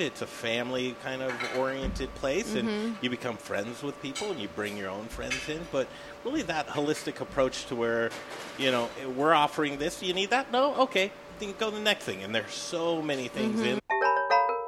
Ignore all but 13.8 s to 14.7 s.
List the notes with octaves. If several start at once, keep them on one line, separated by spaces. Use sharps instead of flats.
G4 E5 A5
A#4 C#5 G#5 A#5 B5
C#5
A4 C#5 F5 A#5 B5
A#4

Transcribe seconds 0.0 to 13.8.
It's a family kind of oriented place, Mhm. and you become friends with people, and you bring your own friends in. But really, that holistic approach to where, you know, we're offering this. Do You need that? No? Okay. Okay, then go to the next thing. And there's so many things in Mhm.